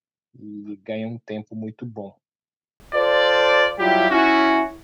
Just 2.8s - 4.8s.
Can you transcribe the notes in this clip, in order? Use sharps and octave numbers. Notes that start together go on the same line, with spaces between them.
F4 A4 C5 D5
F#3 G3 E4 F4 G4
C#4 E4 F#4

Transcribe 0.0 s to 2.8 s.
e ganha um tempo muito bom.